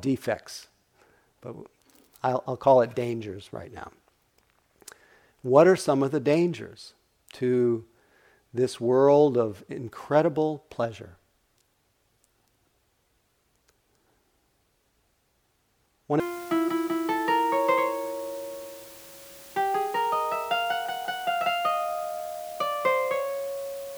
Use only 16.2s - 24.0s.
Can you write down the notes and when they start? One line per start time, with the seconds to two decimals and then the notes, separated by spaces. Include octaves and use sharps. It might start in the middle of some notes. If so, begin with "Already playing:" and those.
Already playing: F4
16.51 E4
16.70 E4
16.90 E4
17.09 A4
17.28 A#4
17.52 C#5
17.68 C5
17.78 C#5
19.56 G4
19.74 G#4
19.94 A#4
20.12 D#5
20.31 E5
20.51 F5
20.70 F#5
20.88 F#5
21.08 F#5
21.27 F5
21.41 E5
21.46 F5
21.65 D#5
22.60 D5
22.85 C5
23.11 C#5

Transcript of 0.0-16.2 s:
defects, but I'll, I'll call it dangers right now. What are some of the dangers to this world of incredible pleasure? One